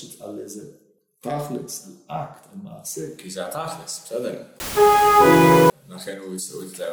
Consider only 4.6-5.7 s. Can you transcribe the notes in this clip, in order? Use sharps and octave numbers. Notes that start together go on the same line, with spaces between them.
G#4
F#2 C#3 E3 B4